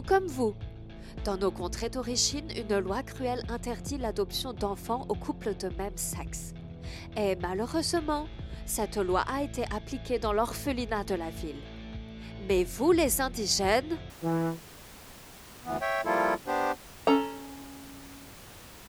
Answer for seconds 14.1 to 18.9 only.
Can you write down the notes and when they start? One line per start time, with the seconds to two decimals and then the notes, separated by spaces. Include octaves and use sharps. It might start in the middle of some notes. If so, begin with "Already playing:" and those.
14.23 E3
15.65 D2 E3 B3
15.81 C#5 E5 G5
16.05 F3 G3 A#3 E4 F4 A4
16.47 B3 D4 G4 C5
17.07 C#4 A4 A#5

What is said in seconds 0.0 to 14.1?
comme vous. Dans nos contrées d'origine, une loi cruelle interdit l'adoption d'enfants aux couples de même sexe. Et malheureusement, cette loi a été appliquée dans l'orphelinat de la ville. Mais vous, les indigènes,